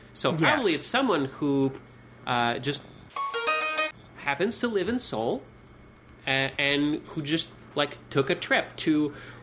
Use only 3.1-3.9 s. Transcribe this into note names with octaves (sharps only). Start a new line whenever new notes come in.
C#6
A#4
D#4
D#4
D#4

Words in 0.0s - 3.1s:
So probably Yes. it's someone who uh, just